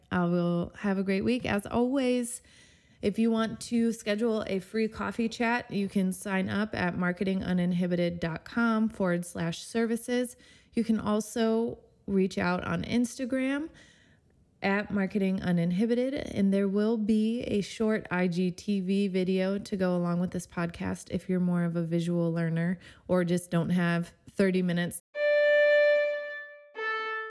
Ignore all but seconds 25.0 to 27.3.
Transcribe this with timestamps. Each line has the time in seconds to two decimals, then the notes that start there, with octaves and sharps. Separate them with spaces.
25.16 D5
26.76 A4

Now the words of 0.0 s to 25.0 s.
I will have a great week. As always, if you want to schedule a free coffee chat, you can sign up at marketinguninhibited.com forward slash services. You can also reach out on Instagram at Marketing Uninhibited, and there will be a short IGTV video to go along with this podcast if you're more of a visual learner or just don't have 30 minutes